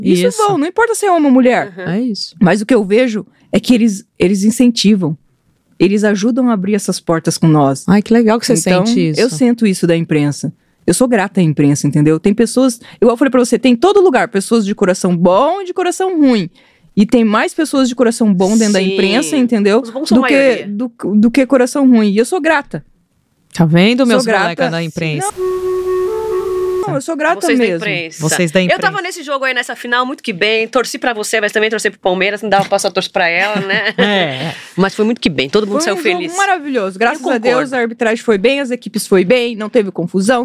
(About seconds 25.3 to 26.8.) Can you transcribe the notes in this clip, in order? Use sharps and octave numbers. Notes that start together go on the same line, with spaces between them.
F#4
F#4
F#4
A4
F#4
G4
F#4